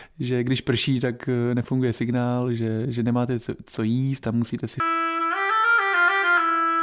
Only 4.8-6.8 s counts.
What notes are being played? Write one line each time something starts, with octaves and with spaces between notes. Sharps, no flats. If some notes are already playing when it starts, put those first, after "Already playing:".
Already playing: E4
E4
G4
A4
A#4
G4
F4
G4
F4
E4